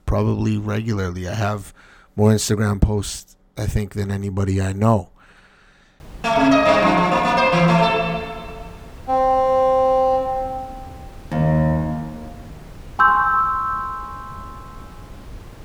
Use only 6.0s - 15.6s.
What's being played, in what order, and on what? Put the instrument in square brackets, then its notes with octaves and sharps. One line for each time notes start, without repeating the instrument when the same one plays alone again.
[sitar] A3
C3
D#5
G2
F3
F3
A#3
A#3
C5
E3
A3
A4
[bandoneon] C4
[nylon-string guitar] D#2
[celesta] G#5 C6 C#6 E6 G6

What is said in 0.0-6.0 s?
probably regularly. I have more Instagram posts I think than anybody I know.